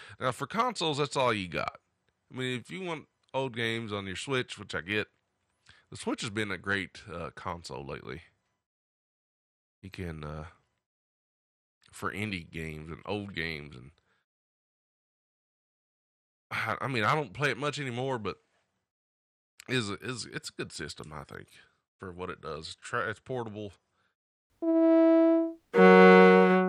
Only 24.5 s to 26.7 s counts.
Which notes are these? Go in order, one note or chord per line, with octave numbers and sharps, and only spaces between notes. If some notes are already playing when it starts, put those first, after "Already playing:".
E4
F#3 A#4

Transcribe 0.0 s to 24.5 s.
now, for consoles, that's all you got. I mean, if you want old games on your Switch, which I get, the Switch has been a great uh, console lately. You can, uh, for indie games and old games, and I mean, I don't play it much anymore, but is is it's a good system, I think, for what it does. It's portable,